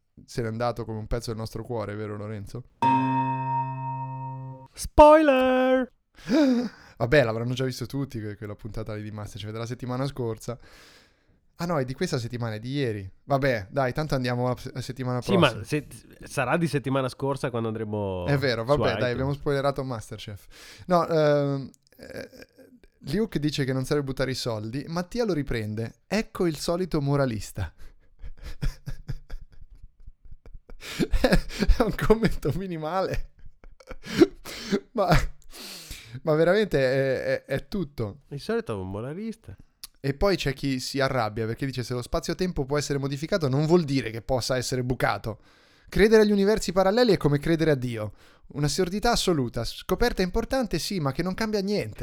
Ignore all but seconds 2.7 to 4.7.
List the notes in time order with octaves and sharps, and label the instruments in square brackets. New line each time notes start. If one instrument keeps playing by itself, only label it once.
[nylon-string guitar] C3 [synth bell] A#5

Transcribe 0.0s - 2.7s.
se n'è andato come un pezzo del nostro cuore, vero Lorenzo?